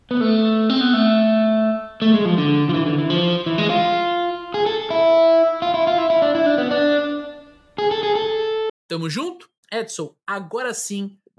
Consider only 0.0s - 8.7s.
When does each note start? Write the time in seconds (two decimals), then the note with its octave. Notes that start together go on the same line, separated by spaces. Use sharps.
0.11 B3
0.21 A3
0.69 C4
0.81 B3
0.93 A3
2.02 A3
2.14 G#3
2.25 F3
2.38 D3
2.69 F3
2.74 E3
2.86 D3
2.98 E3
3.10 F3
3.46 E3
3.58 G#3
3.70 F4
4.54 G#4
4.66 A4
4.90 E4
5.62 F4
5.74 E4
5.87 F4
5.98 E4
6.10 E4
6.22 D4
6.35 E4
6.46 D4
6.58 B3
6.71 D4
7.78 G#4
7.91 A4
8.03 G#4
8.15 A4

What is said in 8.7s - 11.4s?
Tamo junto? Edson, agora sim,